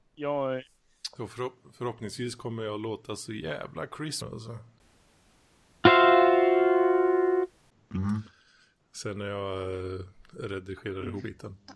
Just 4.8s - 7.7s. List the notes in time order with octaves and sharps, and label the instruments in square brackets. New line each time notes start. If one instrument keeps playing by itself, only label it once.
[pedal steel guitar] F4 F#4 C5 E5 F5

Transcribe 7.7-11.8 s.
Mm. Sen när jag eh, redigerar ihop skiten.